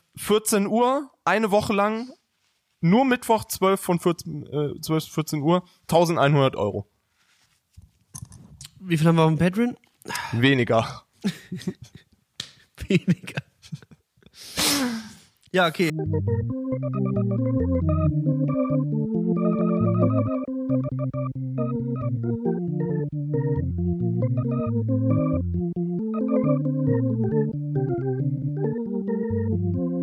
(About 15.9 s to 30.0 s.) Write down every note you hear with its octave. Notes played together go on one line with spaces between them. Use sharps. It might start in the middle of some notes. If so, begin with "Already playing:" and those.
Already playing: D#3
G4
G2
A#4
A#2 A#4
C4
C3 C5
D5
G3 D#5
D5
A#2 D#5
D5
C4
C5
F2 A#4
C5
D#3
D#5
D3
C4
C4 D5
D3
A3
F3
A3 D5
D#5
D5
F3 D#5
D5
D#5
A2
D5
D#5
C4 D5
D#5
D5
C4 D#5
D5
C4
C3 D5
D5
C3
D5
C3 D5
C3
A#3 D#5
C3
D#5
A#2 D5
A#3 F4
F3 G4
D3
A#4
D3 A4
D3
C3 A#4
F2
F3
A#2
C3 C5
D#5
A#3
D#5
A2
C4
D#3 D5
F2
F3
F3
A3
D#5
C4
D5
C5
D3 D5
C4
A#2 A#4
A3
G4
D3 A4
D3
C3 G4
F4
C3 G4
D3
D3
G4
A#3 A4
G3
A3 A#4
G2
F3
C4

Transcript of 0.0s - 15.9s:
14 Uhr, eine Woche lang, nur Mittwoch 12 von 14, äh, 12 bis 14 Uhr, 1100 Euro. Wie viel haben wir auf dem Patreon? Weniger. Weniger. ja, okay.